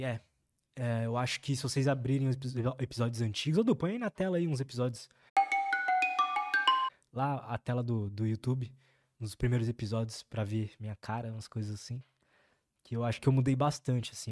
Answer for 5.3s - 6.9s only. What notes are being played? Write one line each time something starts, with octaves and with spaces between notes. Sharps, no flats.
G5
C#7
F#6
F#5
D#7
D6
G#5
G6
C6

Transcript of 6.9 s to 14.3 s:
lá a tela do, do YouTube, nos primeiros episódios, para ver minha cara, umas coisas assim. Que eu acho que eu mudei bastante, assim.